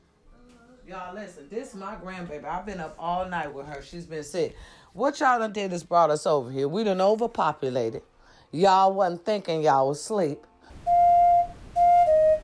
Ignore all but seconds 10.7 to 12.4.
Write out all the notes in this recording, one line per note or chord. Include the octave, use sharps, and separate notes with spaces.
F5
F5
D#5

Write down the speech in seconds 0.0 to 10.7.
Uh-huh. Y'all listen, this is my grandbaby. I've been up all night with her. She's been sick. What y'all done did is brought us over here. We done overpopulated. Y'all wasn't thinking y'all was asleep.